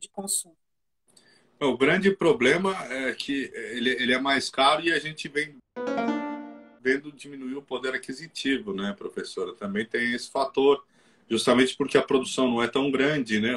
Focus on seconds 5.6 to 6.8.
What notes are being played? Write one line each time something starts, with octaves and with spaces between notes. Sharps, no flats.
B3
C#4
A#3
D4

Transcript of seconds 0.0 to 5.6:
de consumo. O grande problema é que ele, ele é mais caro e a gente vem